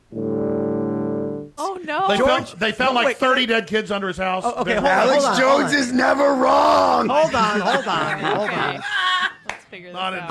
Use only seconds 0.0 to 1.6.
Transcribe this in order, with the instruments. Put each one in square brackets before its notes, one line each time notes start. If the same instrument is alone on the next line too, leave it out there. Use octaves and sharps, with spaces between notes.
[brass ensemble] A2 D3 G3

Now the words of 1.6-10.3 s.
oh no. they George- found, they found no, like wait, can I- 30 dead kids under his house. Oh, okay, They're- hold on, Alex hold on, Jones hold on. is never wrong! Hold on, hold on, hold Okay. on. Let's figure this Not in- out.